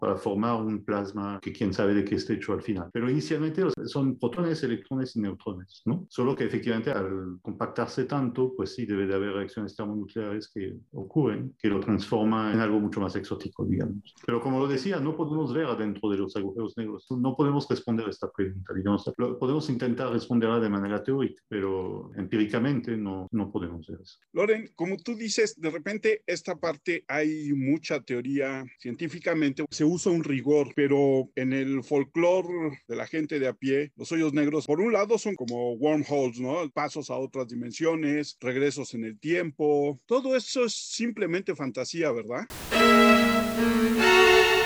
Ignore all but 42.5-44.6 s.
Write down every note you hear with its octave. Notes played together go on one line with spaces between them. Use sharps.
G#3 A#3 E5
A3 A#3
F#4 A4 F5 A5 A#5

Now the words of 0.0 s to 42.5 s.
Para formar un plasma que quién sabe de qué esté hecho al final. Pero inicialmente son protones, electrones y neutrones, ¿no? Solo que efectivamente al compactarse tanto, pues sí debe de haber reacciones termonucleares que ocurren, que lo transforman en algo mucho más exótico, digamos. Pero como lo decía, no podemos ver adentro de los agujeros negros, no podemos responder a esta pregunta, digamos. Podemos intentar responderla de manera teórica, pero empíricamente no, no podemos ver eso. Loren, como tú dices, de repente esta parte hay mucha teoría científicamente, se usa un rigor, pero en el folclore de la gente de a pie, los hoyos negros, por un lado son como wormholes, ¿no? Pasos a otras dimensiones, regresos en el tiempo, todo eso es simplemente fantasía, ¿verdad?